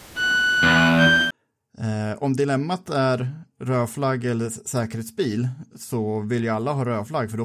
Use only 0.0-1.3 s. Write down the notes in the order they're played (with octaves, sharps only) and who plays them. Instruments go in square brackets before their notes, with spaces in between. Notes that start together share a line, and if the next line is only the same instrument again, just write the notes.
[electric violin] F#6
[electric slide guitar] E2
[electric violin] G6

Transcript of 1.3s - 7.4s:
eh, om dilemmat är rödflagg eller säkerhetsbil så vill ju alla ha rödflagg för då